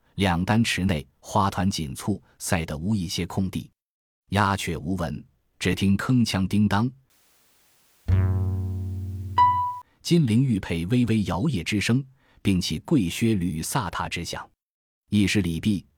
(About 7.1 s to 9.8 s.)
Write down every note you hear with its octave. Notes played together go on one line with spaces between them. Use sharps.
F#2 A2
B5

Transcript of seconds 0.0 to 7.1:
两丹池内花团锦簇，塞得无一些空地。鸦雀无闻，只听铿锵叮当，